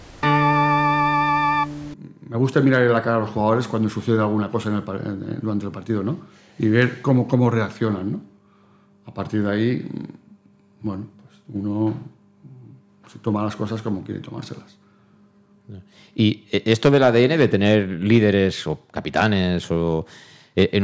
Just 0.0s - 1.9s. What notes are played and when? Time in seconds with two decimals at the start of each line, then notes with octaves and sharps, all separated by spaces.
0.23 D3 A#4 F#5 A5 D6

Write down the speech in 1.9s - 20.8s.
me gusta mirar en la cara a los jugadores cuando sucede alguna cosa en el durante el partido, ¿no? Y ver cómo, cómo reaccionan, ¿no? A partir de ahí, mm, bueno, pues uno se toma las cosas como quiere tomárselas. Y eh, esto del ADN de tener líderes o capitanes o en